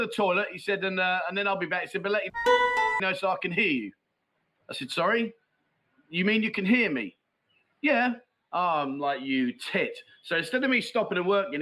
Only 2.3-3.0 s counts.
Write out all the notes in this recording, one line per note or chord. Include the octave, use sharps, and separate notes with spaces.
A#5
B4 B5
A4